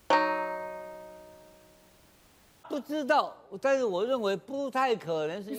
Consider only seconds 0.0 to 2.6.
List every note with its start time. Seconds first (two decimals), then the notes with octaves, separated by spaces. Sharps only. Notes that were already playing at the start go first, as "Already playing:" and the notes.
0.10 F#3 D#4